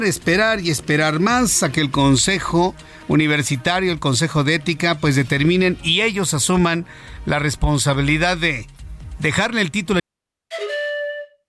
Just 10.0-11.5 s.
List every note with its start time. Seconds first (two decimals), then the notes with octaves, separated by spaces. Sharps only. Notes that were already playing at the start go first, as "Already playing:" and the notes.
10.51 E5
10.60 G#4
10.68 D5